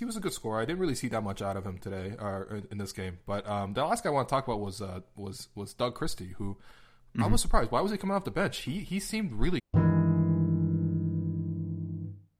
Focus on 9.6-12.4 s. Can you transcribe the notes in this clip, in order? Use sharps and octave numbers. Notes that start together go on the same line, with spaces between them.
G2 D#3 E3 G#3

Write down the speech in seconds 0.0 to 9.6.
was a good scorer. I didn't really see that much out of him today or in, this game. But um, the last guy I want to talk about was uh, was was Doug Christie, who mm-hmm. I was surprised. Why was he coming off the bench? He he seemed really